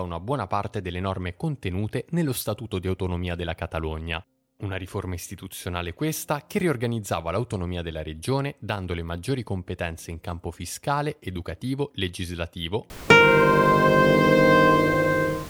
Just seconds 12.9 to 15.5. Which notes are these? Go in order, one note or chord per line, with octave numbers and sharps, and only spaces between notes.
G1 D#3 A#4 C5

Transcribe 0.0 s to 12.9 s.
una buona parte delle norme contenute nello Statuto di autonomia della Catalogna. Una riforma istituzionale questa che riorganizzava l'autonomia della regione dandole maggiori competenze in campo fiscale, educativo, legislativo,